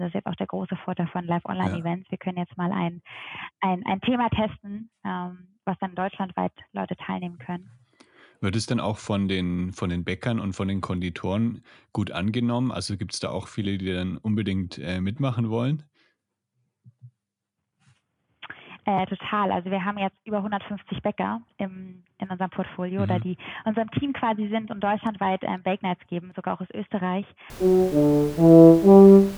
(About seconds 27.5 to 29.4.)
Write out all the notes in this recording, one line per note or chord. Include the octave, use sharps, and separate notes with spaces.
F#3
D3
E3
G3